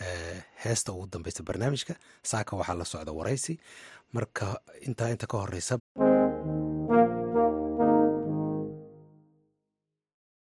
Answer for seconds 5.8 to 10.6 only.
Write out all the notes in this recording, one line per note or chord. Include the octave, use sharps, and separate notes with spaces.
D#2 D#3 G#3 C4
D#2 D#3
A#1 A#2 F3 A#3
D#2 D#3 A#3
G#1 G#2 D#3 A#3 D#4
G#1 G#2 D#3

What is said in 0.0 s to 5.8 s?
heesta ugu dambeysa barnaamijka saaka waxaa la socda waraysi. Marka intaa inta ka horeysa